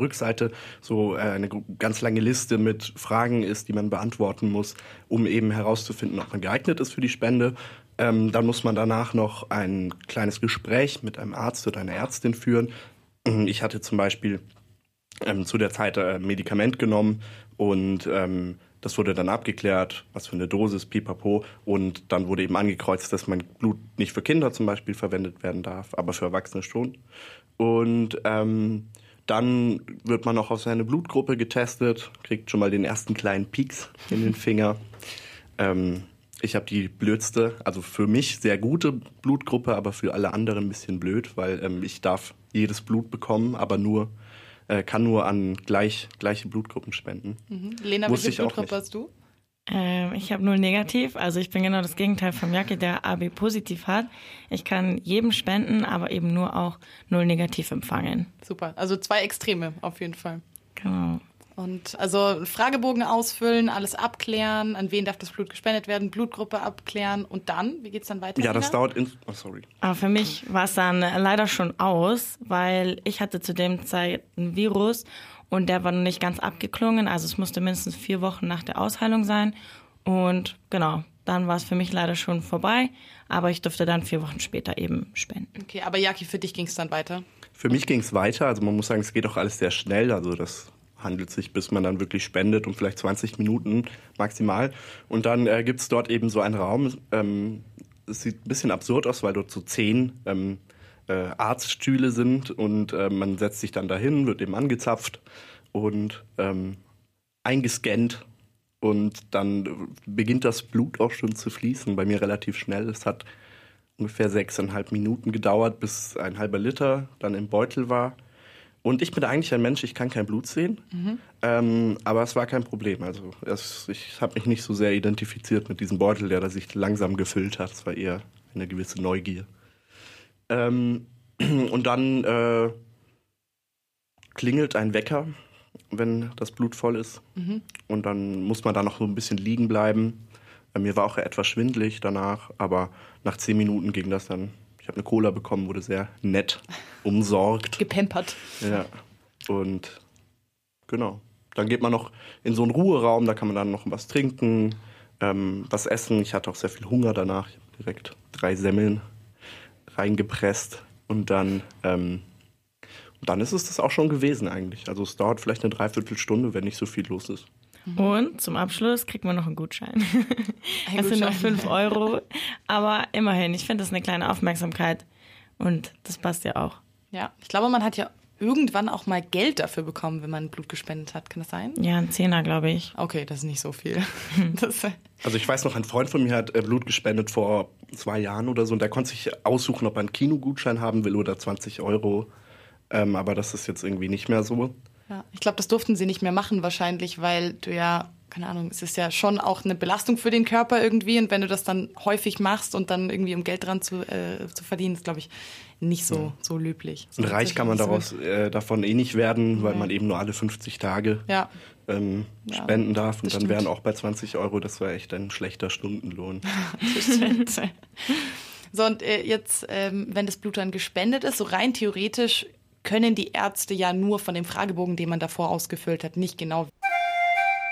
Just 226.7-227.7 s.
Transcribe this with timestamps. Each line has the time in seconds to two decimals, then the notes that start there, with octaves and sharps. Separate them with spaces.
226.83 G5
226.90 F5
227.36 G5